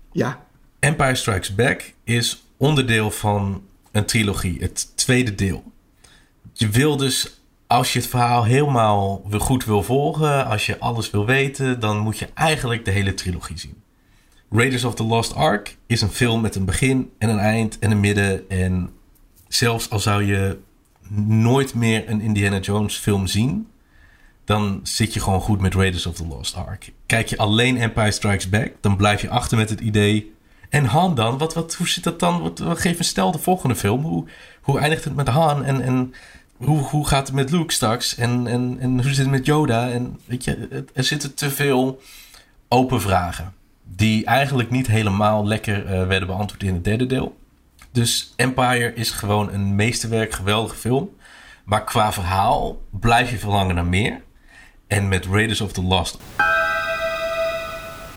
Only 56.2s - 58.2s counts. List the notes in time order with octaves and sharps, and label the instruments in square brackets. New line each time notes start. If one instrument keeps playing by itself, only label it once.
[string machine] E5 D#6 [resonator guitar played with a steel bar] G#5 [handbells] E6 F#6 [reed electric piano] G6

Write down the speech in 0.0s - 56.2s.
Ja. Empire Strikes Back is onderdeel van een trilogie, het tweede deel. Je wil dus, als je het verhaal helemaal goed wil volgen, als je alles wil weten, dan moet je eigenlijk de hele trilogie zien. Raiders of the Lost Ark is een film met een begin en een eind en een midden. En zelfs al zou je nooit meer een Indiana Jones film zien, dan zit je gewoon goed met Raiders of the Lost Ark. Kijk je alleen Empire Strikes Back, dan blijf je achter met het idee. En Han dan? Wat, wat, hoe zit dat dan? Wat, wat, geef een stel de volgende film. Hoe, hoe eindigt het met Han? En, en hoe, hoe gaat het met Luke straks? En, en, en hoe zit het met Yoda? En weet je, er zitten te veel open vragen. Die eigenlijk niet helemaal lekker uh, werden beantwoord in het derde deel. Dus Empire is gewoon een meesterwerk, geweldige film. Maar qua verhaal blijf je verlangen naar meer. En met Raiders of the Lost